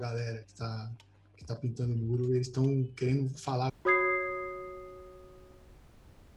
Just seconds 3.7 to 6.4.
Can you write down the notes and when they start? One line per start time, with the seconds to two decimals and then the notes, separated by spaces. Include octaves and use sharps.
3.85 F#4 C#5 D#6 G#6 C7